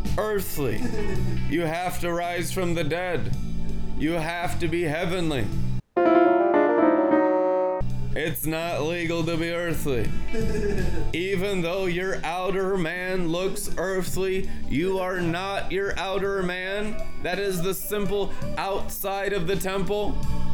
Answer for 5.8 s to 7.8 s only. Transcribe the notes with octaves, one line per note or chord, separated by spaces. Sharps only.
F3 F4
E4
F3 F4
F#3 E4
G3
G#3 D4
A#3
E4
F3 D#4
F#3
F#3 D#4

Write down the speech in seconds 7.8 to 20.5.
It's not legal to be earthly. Even though your outer man looks earthly, you are not your outer man. That is the simple outside of the temple.